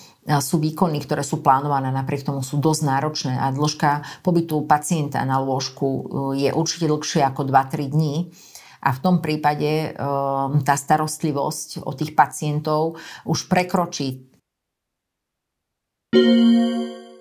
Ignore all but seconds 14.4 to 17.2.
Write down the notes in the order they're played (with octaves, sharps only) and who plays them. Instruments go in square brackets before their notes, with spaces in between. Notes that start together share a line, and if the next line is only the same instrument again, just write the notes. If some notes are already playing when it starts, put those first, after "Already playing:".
[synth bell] A#3 F#4 C5 G7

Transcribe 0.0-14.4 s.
sú výkony, ktoré sú plánované, napriek tomu sú dosť náročné a dĺžka pobytu pacienta na lôžku je určite dlhšie ako 2-3 dní. A v tom prípade tá starostlivosť o tých pacientov už prekročí